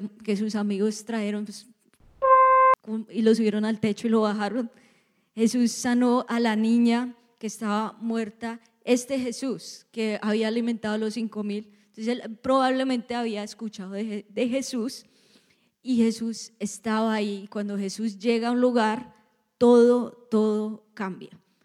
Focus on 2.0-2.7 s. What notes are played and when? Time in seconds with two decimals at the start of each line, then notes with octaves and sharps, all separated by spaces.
2.23 C5